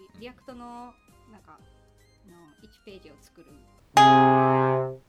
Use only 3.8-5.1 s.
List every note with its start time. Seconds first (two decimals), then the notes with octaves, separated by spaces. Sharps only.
3.97 C3 G#4